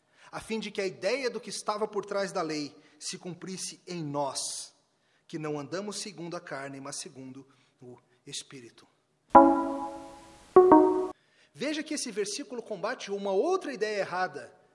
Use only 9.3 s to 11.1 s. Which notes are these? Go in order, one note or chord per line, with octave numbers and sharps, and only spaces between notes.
C#4 E4
F#4
D#4 F#4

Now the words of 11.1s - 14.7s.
Veja que esse versículo combate uma outra ideia errada